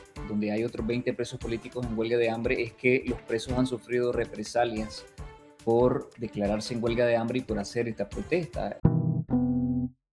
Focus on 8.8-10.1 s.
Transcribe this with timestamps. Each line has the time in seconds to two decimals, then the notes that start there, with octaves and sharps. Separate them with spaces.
8.85 G2 B2 D#3 E3
9.28 F1 C3 B3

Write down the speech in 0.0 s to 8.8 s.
donde hay otros 20 presos políticos en huelga de hambre, es que los presos han sufrido represalias por declararse en huelga de hambre y por hacer esta protesta.